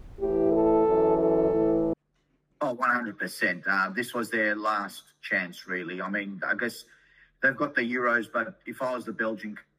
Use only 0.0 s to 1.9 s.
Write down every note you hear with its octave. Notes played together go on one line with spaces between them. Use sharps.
A2 E3 G4
A4
F#2 E3
A4
A2 E3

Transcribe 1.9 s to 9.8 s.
Oh, 100%. Uh, this was their last chance, really. I mean, I guess they've got the Euros, but if I was the Belgian,